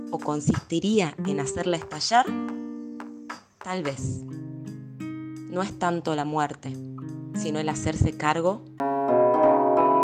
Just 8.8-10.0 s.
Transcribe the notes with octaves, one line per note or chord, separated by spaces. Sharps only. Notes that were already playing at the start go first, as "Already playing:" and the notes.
Already playing: C#3
B2
D#3
C#3
E3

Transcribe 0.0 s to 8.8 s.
o consistiría en hacerla estallar? Tal vez. No es tanto la muerte, sino el hacerse cargo